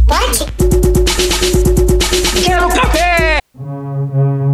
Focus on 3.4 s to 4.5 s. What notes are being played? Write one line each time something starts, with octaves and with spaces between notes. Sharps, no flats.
C#3
C#3